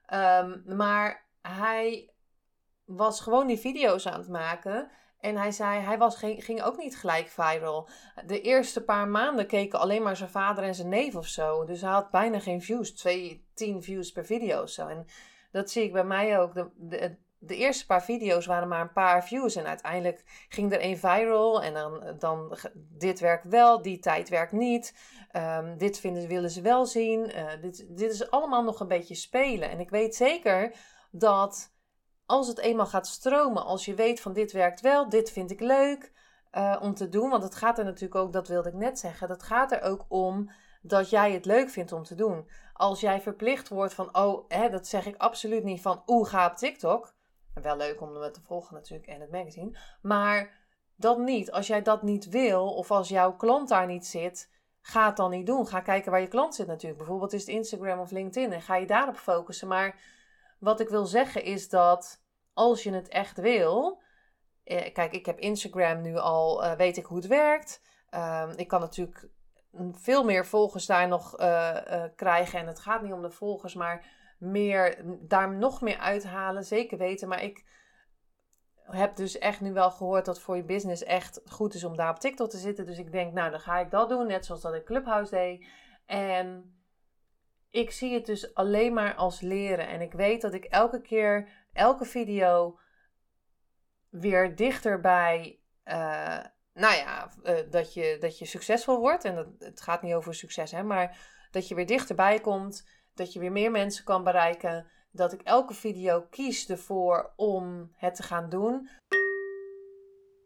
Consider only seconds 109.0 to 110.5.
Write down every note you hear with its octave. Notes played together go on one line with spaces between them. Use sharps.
G4 A#6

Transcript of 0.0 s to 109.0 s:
Um, maar hij was gewoon die video's aan het maken. En hij zei, hij was, ging ook niet gelijk viral. De eerste paar maanden keken alleen maar zijn vader en zijn neef of zo. Dus hij had bijna geen views. Twee, tien views per video of zo. En dat zie ik bij mij ook. De, de, de eerste paar video's waren maar een paar views. En uiteindelijk ging er één viral. En dan, dan dit werkt wel, die tijd werkt niet. Um, dit vinden, willen ze wel zien. Uh, dit, dit is allemaal nog een beetje spelen. En ik weet zeker dat als het eenmaal gaat stromen, als je weet van dit werkt wel, dit vind ik leuk uh, om te doen. Want het gaat er natuurlijk ook, dat wilde ik net zeggen, dat gaat er ook om dat jij het leuk vindt om te doen. Als jij verplicht wordt van, oh, hè, dat zeg ik absoluut niet van, oeh, ga op TikTok. Wel leuk om me te volgen natuurlijk en het magazine. Maar dat niet. Als jij dat niet wil, of als jouw klant daar niet zit, ga het dan niet doen. Ga kijken waar je klant zit natuurlijk. Bijvoorbeeld is het Instagram of LinkedIn en ga je daarop focussen. Maar wat ik wil zeggen is dat als je het echt wil. Eh, kijk, ik heb Instagram nu al, uh, weet ik hoe het werkt. Uh, ik kan natuurlijk veel meer volgers daar nog uh, krijgen. En het gaat niet om de volgers, maar meer, daar nog meer uithalen. Zeker weten. Maar ik heb dus echt nu wel gehoord dat voor je business echt goed is om daar op TikTok te zitten. Dus ik denk, nou, dan ga ik dat doen. Net zoals dat ik Clubhouse deed. En ik zie het dus alleen maar als leren. En ik weet dat ik elke keer, elke video weer dichter bij, uh, nou ja, uh, dat, je, dat je succesvol wordt. En dat, het gaat niet over succes, hè, maar dat je weer dichterbij komt. Dat je weer meer mensen kan bereiken. Dat ik elke video kies ervoor om het te gaan doen.